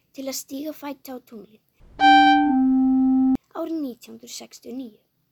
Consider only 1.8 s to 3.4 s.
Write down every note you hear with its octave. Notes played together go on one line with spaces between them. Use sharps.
D4 G5
C4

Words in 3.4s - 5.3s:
árið 1969.